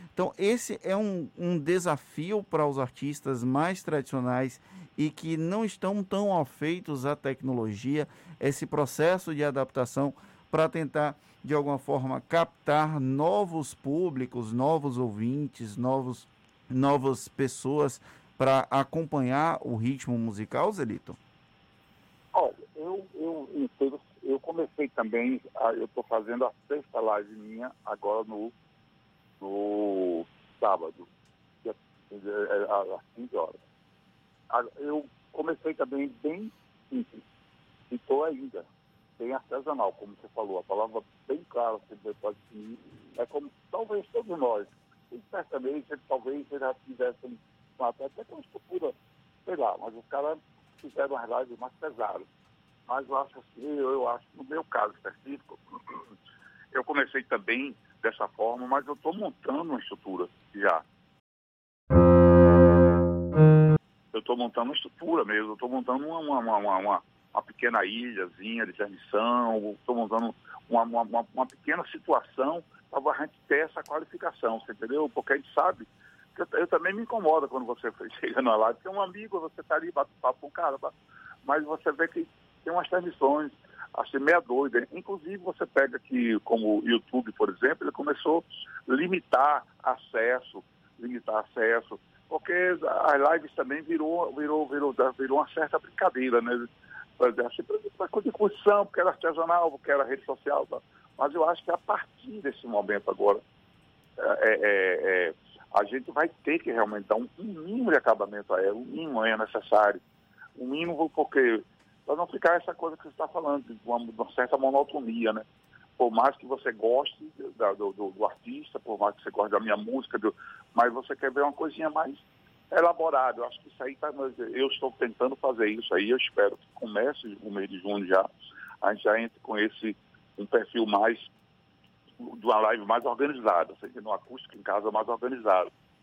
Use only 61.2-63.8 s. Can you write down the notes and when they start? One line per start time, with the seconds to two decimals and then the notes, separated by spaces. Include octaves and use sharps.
61.91 F2
63.34 D#3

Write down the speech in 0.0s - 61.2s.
Então, esse é um, um desafio para os artistas mais tradicionais e que não estão tão afeitos à tecnologia, esse processo de adaptação para tentar, de alguma forma, captar novos públicos, novos ouvintes, novos, novas pessoas para acompanhar o ritmo musical, Zelito? Olha, eu, eu, eu, eu comecei também, eu estou fazendo a sexta live minha agora no, no sábado, às 15 horas eu comecei também bem simples, e estou ainda bem artesanal, como você falou, a palavra bem clara você pode definir, é como talvez todos nós, e certamente talvez já tivessem até com estrutura, sei lá, mas os caras fizeram uma realidade mais pesada. Mas eu acho assim, eu, acho, no meu caso específico, eu comecei também dessa forma, mas eu estou montando uma estrutura já